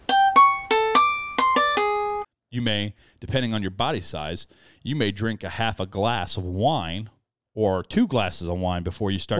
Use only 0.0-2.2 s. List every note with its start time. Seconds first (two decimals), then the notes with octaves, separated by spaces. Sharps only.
0.09 G5
0.36 C#6
0.71 A4
0.95 D6
1.38 C6
1.56 D5
1.77 G#4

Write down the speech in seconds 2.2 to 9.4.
you may, depending on your body size, you may drink a half a glass of wine or two glasses of wine before you start.